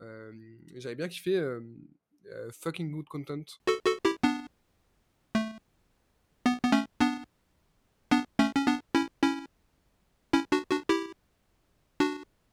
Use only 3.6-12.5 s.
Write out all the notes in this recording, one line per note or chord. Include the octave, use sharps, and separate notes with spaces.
F#4 A4
F#4 A4
E4 G4
B3 D4
A3
B3
B3
A3 C#4
B3 D4
B3 D4
A3 C#4
C#4
B3 D4
C#4 E4
C#4 E4
C#4 E4
D4 F#4
D4 F#4
E4 G4
D4 F#4